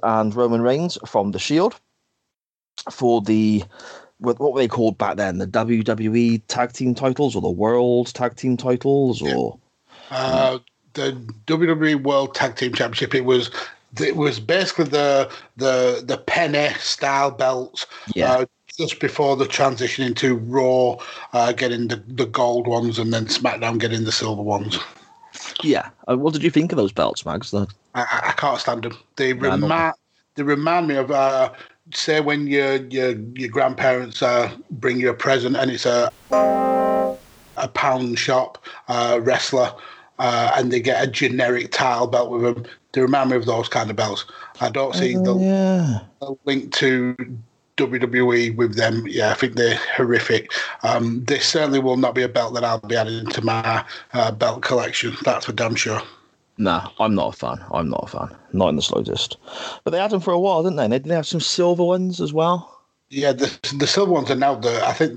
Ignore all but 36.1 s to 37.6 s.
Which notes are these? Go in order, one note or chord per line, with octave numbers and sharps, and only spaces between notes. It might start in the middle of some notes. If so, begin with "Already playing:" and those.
G3 A3 C4 C5 D#5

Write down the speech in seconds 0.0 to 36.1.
and Roman Reigns from The Shield for the what what were they called back then? The WWE tag team titles or the World tag team titles or Uh, the WWE World Tag Team Championship. It was it was basically the the the Penny style belts. Yeah. Uh, just before the transition into Raw, uh, getting the, the gold ones, and then SmackDown getting the silver ones. yeah. Uh, what did you think of those belts, Mags? I, I- I can't stand them. They No, I'm not- remind they remind me of uh, say when your your your grandparents uh, bring you a present and it's a,